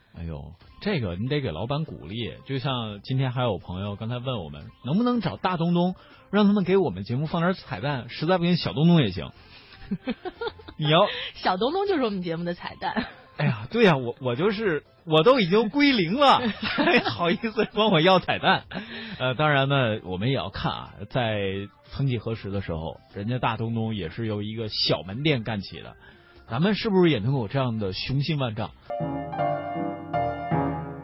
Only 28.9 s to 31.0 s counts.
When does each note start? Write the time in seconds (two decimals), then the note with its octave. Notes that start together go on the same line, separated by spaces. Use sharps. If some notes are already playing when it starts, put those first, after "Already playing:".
Already playing: D5 F5
29.00 E2 C#3
29.32 G5
29.38 G1 D5 F5
29.75 G2 E3
30.13 E1 D5 F5
30.51 E2 C#3 E3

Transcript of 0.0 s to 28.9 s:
哎呦，这个你得给老板鼓励。就像今天还有朋友刚才问我们，能不能找大东东，让他们给我们节目放点彩蛋，实在不行小东东也行。你要小东东就是我们节目的彩蛋。哎呀，对呀、我我就是我都已经归零了， 还好意思管我要彩蛋？呃，当然呢，我们也要看啊，在曾几何时的时候，人家大东东也是由一个小门店干起的，咱们是不是也能有这样的雄心万丈？